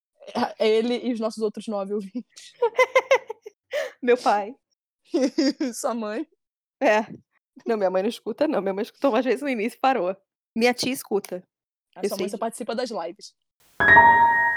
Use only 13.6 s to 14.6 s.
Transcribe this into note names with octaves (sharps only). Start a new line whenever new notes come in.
G#6
A#6
A#5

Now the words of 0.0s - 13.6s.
É, ele e os nossos outros nove ouvintes. Meu pai. Sua mãe. É. Não, minha mãe não escuta, não. Minha mãe escutou uma vez no início e parou. Minha tia escuta. A sua mãe só participa das lives.